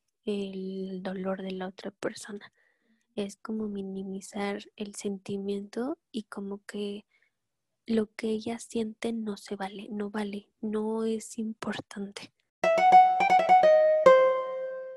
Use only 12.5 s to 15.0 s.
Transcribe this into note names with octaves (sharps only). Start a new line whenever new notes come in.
E5
F#5
F#5
G5
F#5
E5
F#5
D#5
C5